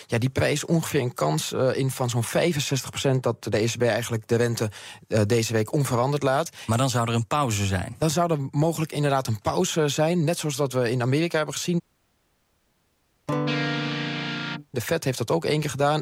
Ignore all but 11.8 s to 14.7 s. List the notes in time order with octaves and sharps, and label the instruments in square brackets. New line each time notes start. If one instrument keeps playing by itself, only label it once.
[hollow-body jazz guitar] D3 B3
[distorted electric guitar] F2 A#3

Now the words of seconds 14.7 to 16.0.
De Fed heeft dat ook één keer gedaan.